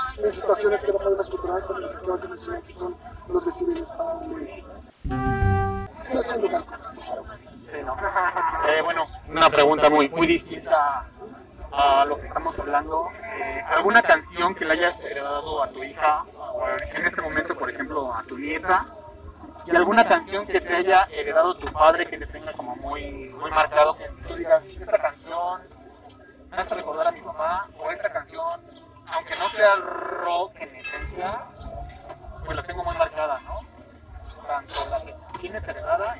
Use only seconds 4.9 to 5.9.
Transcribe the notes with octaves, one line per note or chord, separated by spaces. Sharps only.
C#3
C3 G4
A#2
G2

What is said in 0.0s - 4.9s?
en situaciones que no podemos controlar, como lo que acabas de mencionar, que son los decibeles para bebé.